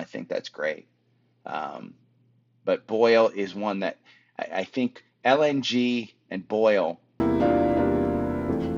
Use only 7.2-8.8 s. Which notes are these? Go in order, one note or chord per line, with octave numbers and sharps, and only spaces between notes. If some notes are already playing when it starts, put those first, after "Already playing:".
Already playing: E2 C3 G3 A#3 E4
D4 F4
E2 C3 G3 A#3 D4 F4
F2 E3 A3